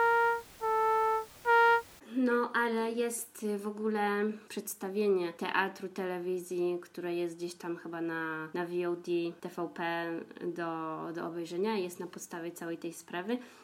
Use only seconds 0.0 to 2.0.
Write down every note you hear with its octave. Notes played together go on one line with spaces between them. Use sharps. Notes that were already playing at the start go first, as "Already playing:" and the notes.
Already playing: A#4
A4
A#4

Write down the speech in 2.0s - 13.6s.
No, ale jest w ogóle przedstawienie teatru, telewizji, które jest gdzieś tam chyba na, na VOD, TVP do, do obejrzenia, jest na podstawie całej tej sprawy.